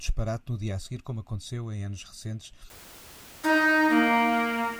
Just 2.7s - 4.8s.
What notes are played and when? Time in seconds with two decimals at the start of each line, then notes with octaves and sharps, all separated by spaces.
3.44 D#4
3.90 A#3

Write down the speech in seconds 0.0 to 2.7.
disparate no dia a seguir, como aconteceu em anos recentes